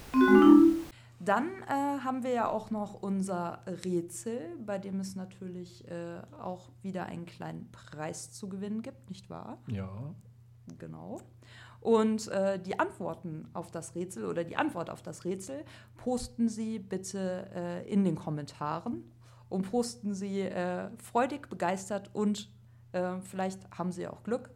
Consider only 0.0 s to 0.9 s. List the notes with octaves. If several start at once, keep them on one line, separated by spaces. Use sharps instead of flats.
C4
F#4
G#3
D4
E4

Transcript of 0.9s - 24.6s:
dann äh, haben wir ja auch noch unser Rätsel, bei dem es natürlich äh, auch wieder einen kleinen Preis zu gewinnen gibt, nicht wahr? Ja. Genau. Und äh, die Antworten auf das Rätsel oder die Antwort auf das Rätsel posten Sie bitte äh, in den Kommentaren und posten Sie äh, freudig, begeistert und äh, vielleicht haben Sie auch Glück.